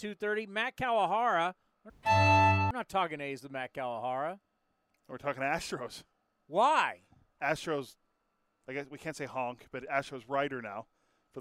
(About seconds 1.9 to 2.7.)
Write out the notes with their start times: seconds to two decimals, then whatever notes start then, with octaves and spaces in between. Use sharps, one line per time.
2.06 G2 E5 A5